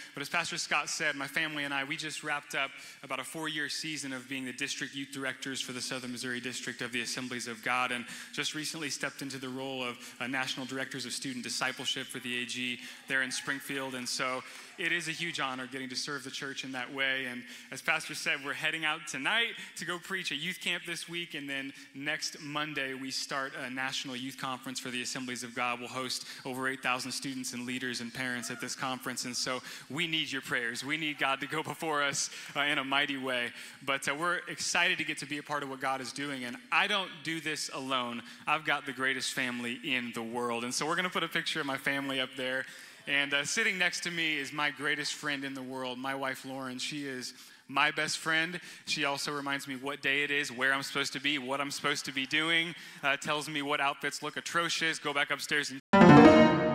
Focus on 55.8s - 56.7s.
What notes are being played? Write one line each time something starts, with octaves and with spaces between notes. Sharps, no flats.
G3
F3
D3
A#3
D#4